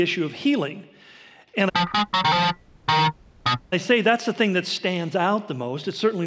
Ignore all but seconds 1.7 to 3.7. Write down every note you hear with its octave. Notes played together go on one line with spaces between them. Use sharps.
F3
G#3
F#3
D#3
F3
D#3
B2